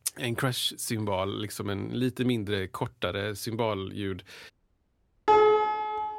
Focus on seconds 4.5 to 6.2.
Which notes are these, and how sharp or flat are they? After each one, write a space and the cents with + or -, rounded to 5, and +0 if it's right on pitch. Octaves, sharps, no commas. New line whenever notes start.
G#4 +45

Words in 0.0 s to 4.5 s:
en crash-symbol, liksom en lite mindre, kortare symbolljud.